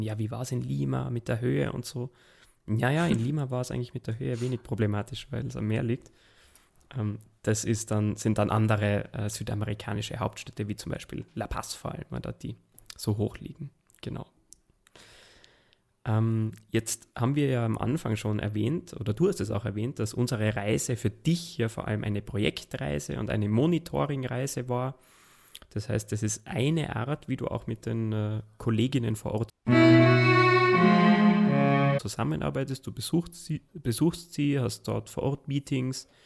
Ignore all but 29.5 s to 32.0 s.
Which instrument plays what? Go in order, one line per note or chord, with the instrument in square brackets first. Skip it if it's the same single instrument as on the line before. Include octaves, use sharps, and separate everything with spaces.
[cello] B2 E4
F#4
F3 G#3
C#3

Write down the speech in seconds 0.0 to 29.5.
Ja, wie war es in Lima mit der Höhe und so? Ja, ja, in Lima war es eigentlich mit der Höhe wenig problematisch, weil es am Meer liegt. Ähm, das ist dann, sind dann andere äh, südamerikanische Hauptstädte, wie zum Beispiel La Paz vor allem, weil da die so hoch liegen. Genau. Ähm, jetzt haben wir ja am Anfang schon erwähnt, oder du hast es auch erwähnt, dass unsere Reise für dich ja vor allem eine Projektreise und eine Monitoringreise war. Das heißt, das ist eine Art, wie du auch mit den äh, Kolleginnen vor Ort